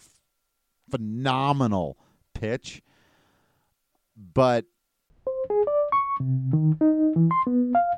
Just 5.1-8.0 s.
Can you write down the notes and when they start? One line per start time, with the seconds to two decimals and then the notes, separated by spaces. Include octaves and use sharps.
5.27 C5
5.50 G#4
5.67 D5
5.92 C#6
6.20 C3
6.53 D#3
6.81 D#4
7.16 E3
7.31 C6
7.47 B3
7.75 F5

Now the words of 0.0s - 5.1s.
f- phenomenal pitch. But